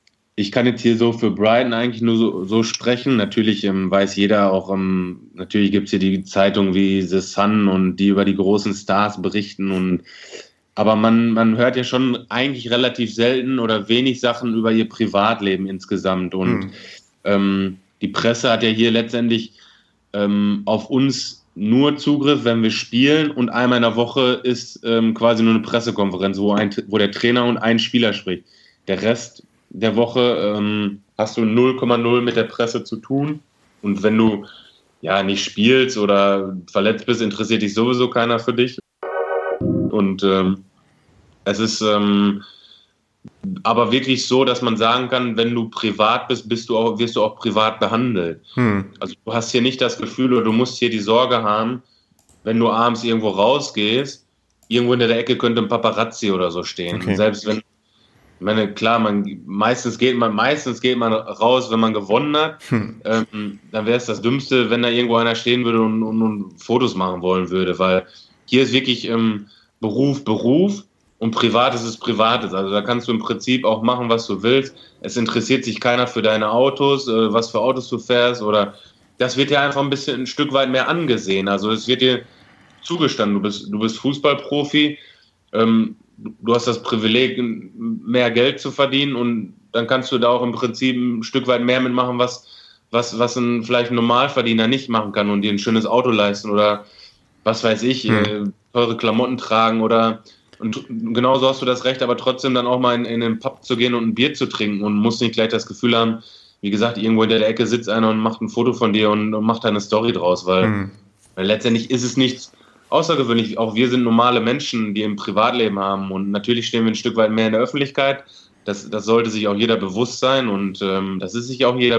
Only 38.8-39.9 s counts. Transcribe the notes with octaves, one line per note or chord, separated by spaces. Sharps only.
G4 A#4 C#5 D#5 F#5
G2 B2 E3 F#3 C4 D#4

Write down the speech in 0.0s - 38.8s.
ich kann jetzt hier so für Brighton eigentlich nur so, so sprechen. Natürlich ähm, weiß jeder auch, ähm, natürlich gibt es hier die Zeitungen wie The Sun und die über die großen Stars berichten und aber man, man hört ja schon eigentlich relativ selten oder wenig Sachen über ihr Privatleben insgesamt. Und hm. ähm, die Presse hat ja hier letztendlich ähm, auf uns nur Zugriff, wenn wir spielen. Und einmal in der Woche ist ähm, quasi nur eine Pressekonferenz, wo, ein, wo der Trainer und ein Spieler spricht. Der Rest der Woche ähm, hast du 0,0 mit der Presse zu tun. Und wenn du ja nicht spielst oder verletzt bist, interessiert dich sowieso keiner für dich.